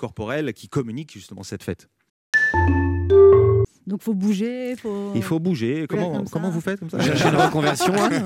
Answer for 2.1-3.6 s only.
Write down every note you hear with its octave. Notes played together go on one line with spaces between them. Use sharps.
A6
F2
C#4
G4
A2